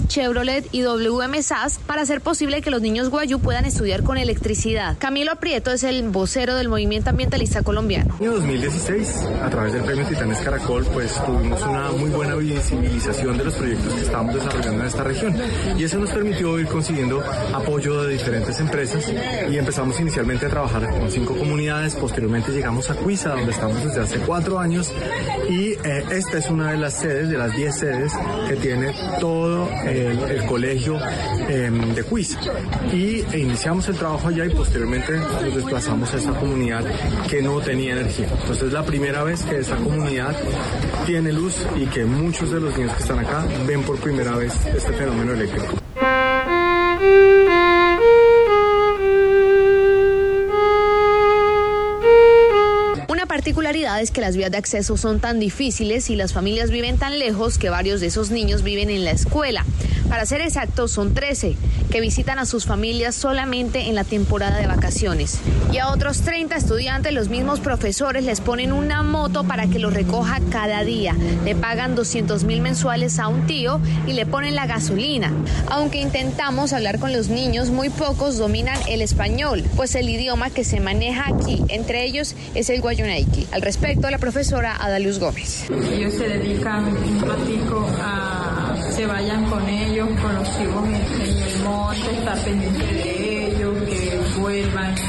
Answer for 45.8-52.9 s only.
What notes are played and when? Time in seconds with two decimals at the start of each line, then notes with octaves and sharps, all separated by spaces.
45.98 C4
46.49 F4
46.99 G4
47.49 F4
48.00 A#4
48.49 G#4
49.00 G4
50.51 G#4
52.02 A#4
52.53 G#4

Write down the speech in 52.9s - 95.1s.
Una particularidad es que las vías de acceso son tan difíciles y las familias viven tan lejos que varios de esos niños viven en la escuela. Para ser exactos, son 13 que visitan a sus familias solamente en la temporada de vacaciones. Y a otros 30 estudiantes, los mismos profesores les ponen una moto para que los recoja cada día. Le pagan 200 mil mensuales a un tío y le ponen la gasolina. Aunque intentamos hablar con los niños, muy pocos dominan el español, pues el idioma que se maneja aquí, entre ellos, es el guayuneiki. Al respecto, la profesora Adaluz Gómez. Ellos se dedican un ratico a se vayan con ellos, con los hijos en el monte, estar pendiente de ellos, que vuelvan,